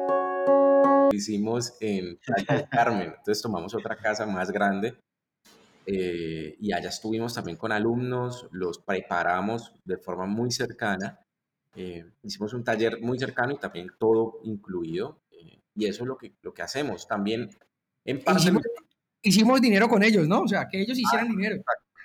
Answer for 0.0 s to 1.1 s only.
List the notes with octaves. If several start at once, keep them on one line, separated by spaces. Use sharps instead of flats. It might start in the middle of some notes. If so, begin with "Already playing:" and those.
Already playing: C#4 F#4
C#5
C#4
C#4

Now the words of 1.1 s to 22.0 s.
hicimos en Playa del Carmen. Entonces tomamos otra casa más grande eh, y allá estuvimos también con alumnos, los preparamos de forma muy cercana. Eh, hicimos un taller muy cercano y también todo incluido. Y eso es lo que, lo que hacemos. También, en parte... Hicimos, dinero con ellos, ¿no? O sea, que ellos hicieran ah, dinero.